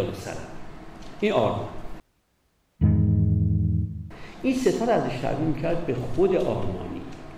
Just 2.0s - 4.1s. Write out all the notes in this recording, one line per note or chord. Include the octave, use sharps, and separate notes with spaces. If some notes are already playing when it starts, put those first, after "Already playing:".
E2 G#2 D#3 G#3